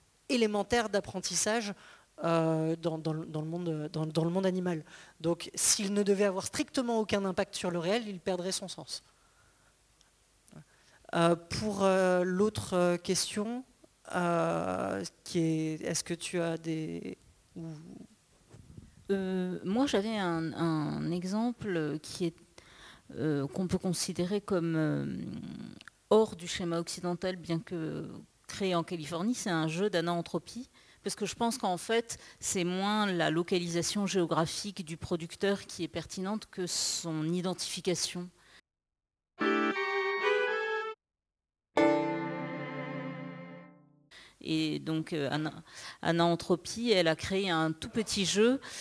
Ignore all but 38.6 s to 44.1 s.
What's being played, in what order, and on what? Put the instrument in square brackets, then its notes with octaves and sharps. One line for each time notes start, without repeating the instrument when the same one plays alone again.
[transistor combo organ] A3 D4 E4 [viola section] G4
[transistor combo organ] A#5 C#6
[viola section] G4 G#4 B4
[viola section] A4 [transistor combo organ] G#5
[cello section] D3 F3 C4 [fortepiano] D4 [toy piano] E4 A#4 G5 [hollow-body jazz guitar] A4